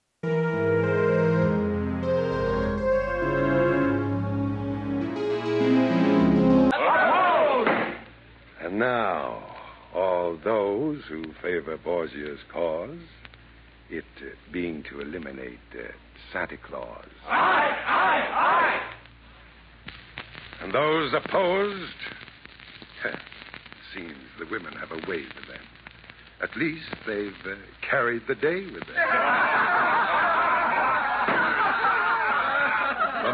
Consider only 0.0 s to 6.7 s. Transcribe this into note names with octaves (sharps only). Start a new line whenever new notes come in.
E3 A#4
G#2
G#3 C5
G#3
F2
C3
C3 C5
A#4
G1 C5
C#5
G1 C#5
C5
G1 C#5
F4
C#3 E4
C#4
C#3 F4
F4
G#2 C#4
A#1
G#2
G#2
A#2 E4
G#4
A#2 E4
E4
G#3 C4
F3 C#4
C#2 E4
C4
C#4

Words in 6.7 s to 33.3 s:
Opposed! And now, all those who favor Borgia's cause, it uh, being to eliminate uh, Santa Claus. Aye, aye, aye. And those opposed? Seems the women have a way with them. At least they've uh, carried the day with them. the